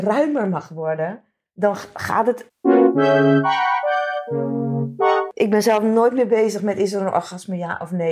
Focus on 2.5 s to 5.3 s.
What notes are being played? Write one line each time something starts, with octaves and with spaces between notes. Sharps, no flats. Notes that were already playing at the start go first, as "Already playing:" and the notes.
A#3 B3 C#4 F4 F#4
D3 C#4 G#4 E5 G6
F#5 G5 A#5 B5 C#6 F#6
D5 F#5 G6
C#3 A#3
G4 A4 D#5 F#5 A#5 C#6